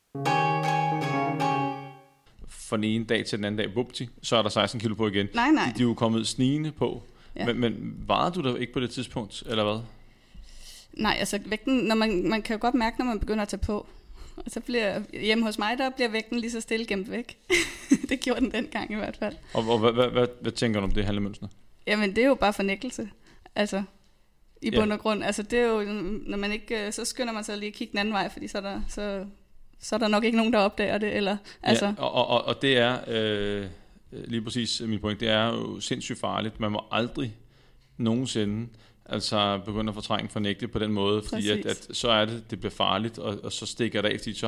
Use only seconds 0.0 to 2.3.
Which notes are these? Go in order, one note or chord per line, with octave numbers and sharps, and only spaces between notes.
C#3
D#3 G4 C#5 G#5 C#6
G4 C#5 G#5 C#6
D#3
C#3 G4 C#5 G#5 C#6
C#3
D#3
C#4 G4 C#5 G#5 C#6
C#3